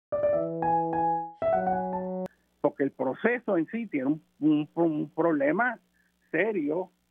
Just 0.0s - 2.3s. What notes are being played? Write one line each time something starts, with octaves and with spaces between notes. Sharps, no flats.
D5
D5
E3 E5
G#5
G#5
E5
F#3 F#5
F#5
G#5
A5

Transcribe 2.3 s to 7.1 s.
porque el proceso en sí tiene un, problema serio